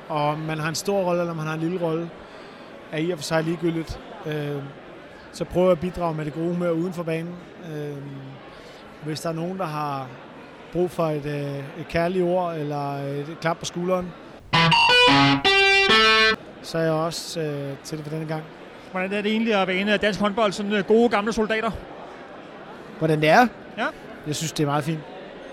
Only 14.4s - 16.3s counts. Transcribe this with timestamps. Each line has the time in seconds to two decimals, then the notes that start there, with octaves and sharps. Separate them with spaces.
14.54 E3
14.73 A5 A#5
14.90 B4
15.08 C#3
15.46 G4
15.90 A3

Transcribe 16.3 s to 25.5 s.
så er jeg også øh, til det for denne gang. Hvordan er det egentlig at være en af dansk håndbold, sådan øh, gode gamle soldater? Hvordan det er? Ja. Jeg synes, det er meget fint.